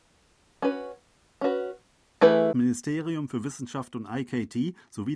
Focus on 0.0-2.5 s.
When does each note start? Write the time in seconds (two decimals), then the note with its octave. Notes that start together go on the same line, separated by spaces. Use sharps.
0.62 C#4 F#4 B4
1.41 C#4 F#4 B4
2.21 E3 A3 E4 G#4 B4